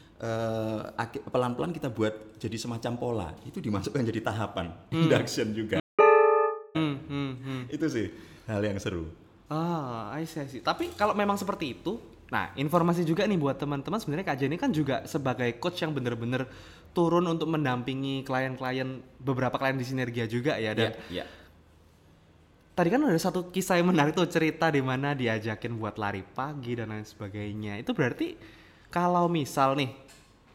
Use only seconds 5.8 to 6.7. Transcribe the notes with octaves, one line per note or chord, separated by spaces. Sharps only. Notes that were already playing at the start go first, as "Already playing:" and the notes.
G#4 A4 D5 A5